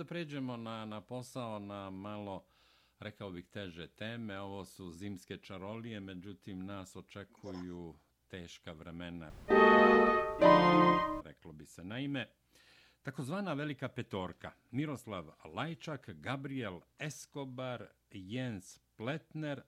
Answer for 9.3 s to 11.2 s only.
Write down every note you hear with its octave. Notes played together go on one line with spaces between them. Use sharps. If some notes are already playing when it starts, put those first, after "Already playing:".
G#3 A#3 F#4 G4 A4 D#5
D3 F3 D#4 D5 D#5 B5 C6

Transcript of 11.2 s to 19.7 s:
reklo bi se. Naime, Takozvana velika petorka, Miroslav Lajčak, Gabriel Escobar, Jens Pletner,